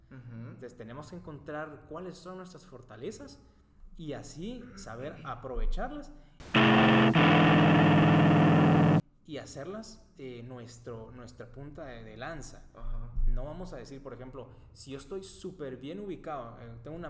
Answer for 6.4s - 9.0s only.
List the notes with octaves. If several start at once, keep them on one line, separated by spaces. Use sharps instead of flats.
C3 A3 E4 G#4
G#2 B2 D3 E3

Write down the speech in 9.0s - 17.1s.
y hacerlas eh, nuestro, nuestra punta de, lanza. No vamos a decir, por ejemplo, si yo estoy súper bien ubicado, eh, tengo una